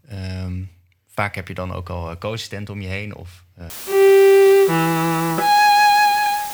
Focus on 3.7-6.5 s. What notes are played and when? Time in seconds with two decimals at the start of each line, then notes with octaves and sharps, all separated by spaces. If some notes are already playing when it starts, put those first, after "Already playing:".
3.89 G4
4.70 E3
5.41 G#5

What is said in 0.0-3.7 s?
Um, vaak heb je dan ook al co-assistenten om je heen of,